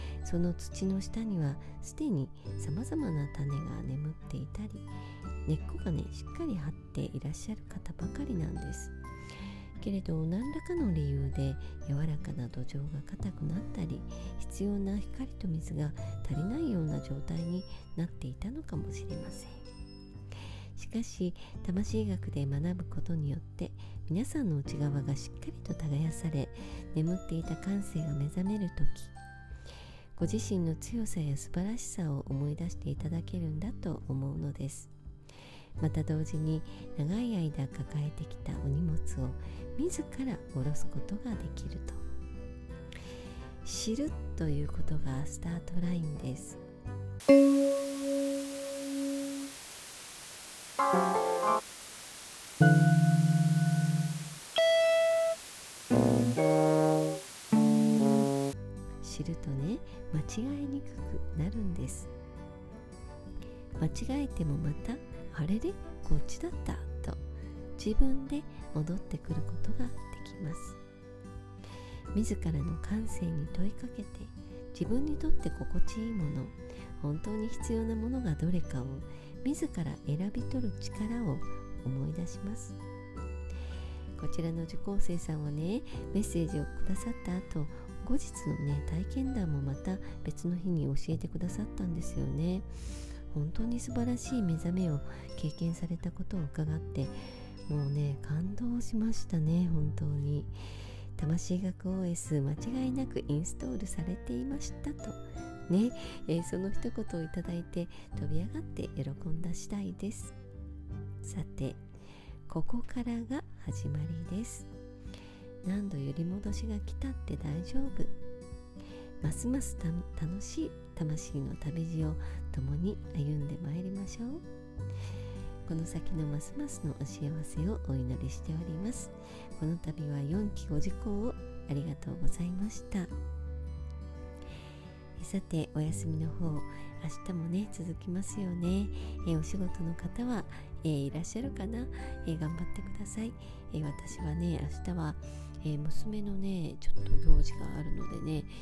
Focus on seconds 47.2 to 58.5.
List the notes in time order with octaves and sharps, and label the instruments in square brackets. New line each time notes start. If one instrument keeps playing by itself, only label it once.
[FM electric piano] C#4 C#5
[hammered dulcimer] C#4 G4 [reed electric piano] C#5 C6 E6
[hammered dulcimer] F3 E4 [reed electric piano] F#3 G4
[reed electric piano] A4 A5 [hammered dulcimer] C6
[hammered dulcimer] G#3 A3 [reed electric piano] C6 D6
[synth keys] D3 E3 F5 F#6
[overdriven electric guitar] E5
[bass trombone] C2 [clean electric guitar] A#2 B3
[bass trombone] D#3 [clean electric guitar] G4 C#5
[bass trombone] D3 [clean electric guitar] A3
[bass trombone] C#3